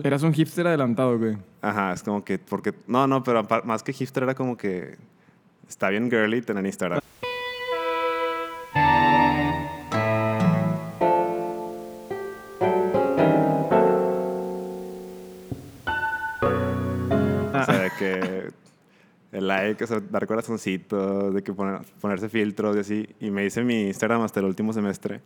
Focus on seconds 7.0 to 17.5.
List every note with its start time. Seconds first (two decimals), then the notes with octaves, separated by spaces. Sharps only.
7.23 B4
7.73 E4
8.76 E2 D3 A5 A#5
9.92 A2 E4 E5
10.40 E3 F#3 E5
11.01 F3 A3 D4
12.11 G4
12.61 F#3 G3 A3 G5
12.94 C4 C#4 G#4
13.17 D#3 E3 G3
13.71 F#3 A#3 C4 A4 E5
15.87 A5 F#6
16.42 F#2 B2 A4 B4 C#5
17.11 C#3 G#3 E5